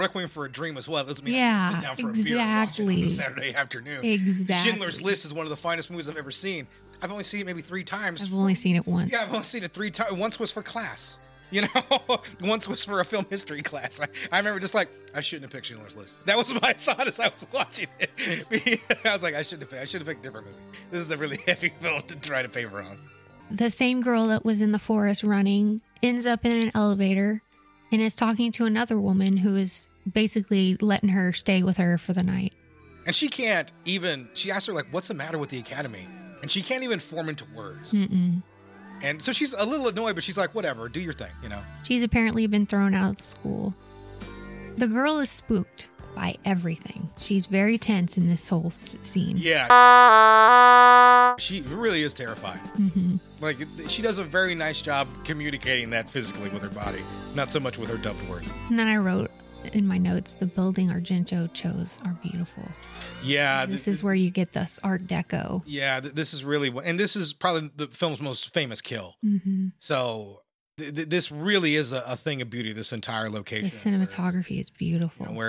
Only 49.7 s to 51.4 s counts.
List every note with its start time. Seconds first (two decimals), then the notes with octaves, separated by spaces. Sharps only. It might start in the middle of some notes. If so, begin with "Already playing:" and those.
Already playing: B3
50.09 A3
50.49 B3